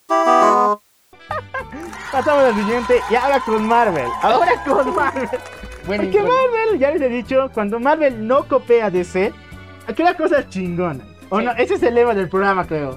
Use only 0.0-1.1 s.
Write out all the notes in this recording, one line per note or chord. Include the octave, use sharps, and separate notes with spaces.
E4 G4
B3 G4
G#3 F#4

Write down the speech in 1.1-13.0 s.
Pasamos al siguiente. Y ahora con Marvel. Ahora con Marvel. Bueno, Porque Marvel, ya les he dicho, cuando Marvel no copia DC, crea cosas chingonas. O Sí. no, ese es el lema del programa, creo.